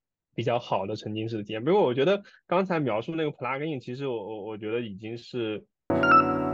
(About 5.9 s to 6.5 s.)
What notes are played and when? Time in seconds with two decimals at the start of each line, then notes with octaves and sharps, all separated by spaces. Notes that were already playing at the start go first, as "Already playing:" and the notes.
Already playing: F#2 D3 F#3 B3 E4
6.03 F6
6.12 E6